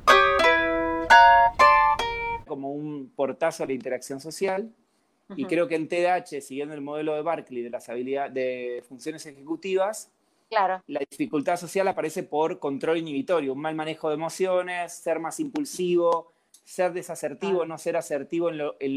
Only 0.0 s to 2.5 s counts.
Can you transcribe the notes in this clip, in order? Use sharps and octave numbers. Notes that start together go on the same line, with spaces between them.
G4 B4 C#5 D#6
E4 B4
C#5 F5 A#5 F#6
D5 A5 C6
A#4